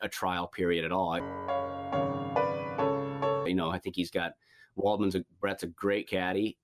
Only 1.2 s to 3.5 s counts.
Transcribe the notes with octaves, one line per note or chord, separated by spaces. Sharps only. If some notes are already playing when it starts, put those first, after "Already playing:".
Already playing: F#1 F#2 C#3 B5
C#5 F5
G#1 F#2 C#3 C#5 F5
B4 D5
C#2 C#3 A4 C#5
A4 C#5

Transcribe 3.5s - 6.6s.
You know, I think he's got Waldman's a, Brett's a great caddy.